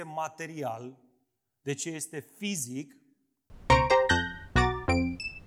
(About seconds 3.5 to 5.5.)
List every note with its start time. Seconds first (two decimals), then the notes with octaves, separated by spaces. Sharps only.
3.70 C#2 B2 C5 A#5 C#6 D7
3.90 G4 C5 A#5
4.09 F2 A5 F#6 G6 A#6
4.55 B1 F#4 A#5 D6 A6
4.88 F2 C4 D7
5.20 E7